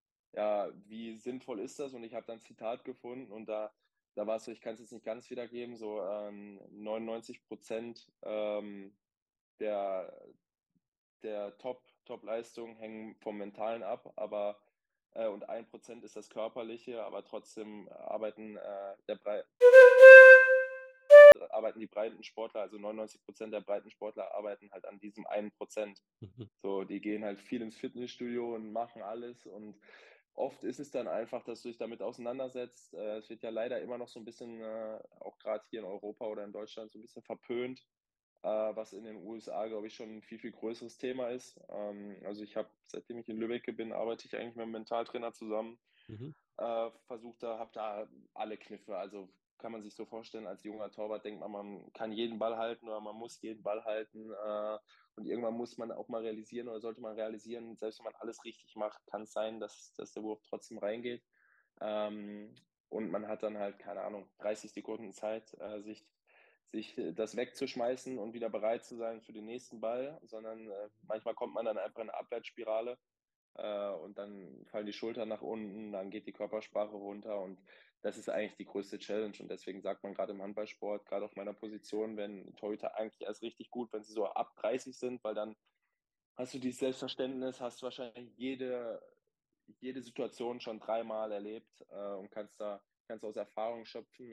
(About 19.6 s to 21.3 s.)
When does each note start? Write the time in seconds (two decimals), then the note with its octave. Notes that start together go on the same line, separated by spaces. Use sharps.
19.62 B4
19.72 C5
19.82 B4
19.99 C5
21.11 D5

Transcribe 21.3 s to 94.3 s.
arbeiten die breiten Sportler, also 99 Prozent der breiten Sportler arbeiten halt an diesem einen Prozent. Mhm. So, die gehen halt viel ins Fitnessstudio und machen alles und oft ist es dann einfach, dass du dich damit auseinandersetzt. Äh, es wird ja leider immer noch so ein bisschen, äh, auch gerade hier in Europa oder in Deutschland, so ein bisschen verpönt, äh, was in den USA, glaube ich, schon ein viel, viel größeres Thema ist. Ähm, also ich habe, seitdem ich in Lübeck bin, arbeite ich eigentlich mit einem Mentaltrainer zusammen. Mhm. Versucht da, habe da alle Kniffe. Also kann man sich so vorstellen, als junger Torwart denkt man, man kann jeden Ball halten oder man muss jeden Ball halten. Äh, und irgendwann muss man auch mal realisieren oder sollte man realisieren, selbst wenn man alles richtig macht, kann es sein, dass, dass der Wurf trotzdem reingeht. Ähm, und man hat dann halt, keine Ahnung, 30 Sekunden Zeit, äh, sich sich das wegzuschmeißen und wieder bereit zu sein für den nächsten Ball, sondern äh, manchmal kommt man dann einfach in eine Abwärtsspirale äh, und dann fallen die Schultern nach unten, dann geht die Körpersprache runter und das ist eigentlich die größte Challenge und deswegen sagt man gerade im Handballsport, gerade auf meiner Position, wenn Torhüter eigentlich erst richtig gut, wenn sie so ab 30 sind, weil dann hast du dieses Selbstverständnis, hast wahrscheinlich jede, jede Situation schon dreimal erlebt äh, und kannst da kannst aus Erfahrung schöpfen.